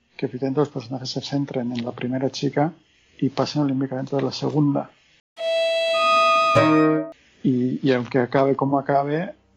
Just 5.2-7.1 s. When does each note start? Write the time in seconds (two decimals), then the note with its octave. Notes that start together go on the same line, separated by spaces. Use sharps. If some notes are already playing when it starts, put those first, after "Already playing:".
5.40 E5
5.98 D#6
6.55 D#3 C#4 D#4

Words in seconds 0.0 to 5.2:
que efectivamente los personajes se centren en la primera chica y pasen olímpicamente de la segunda.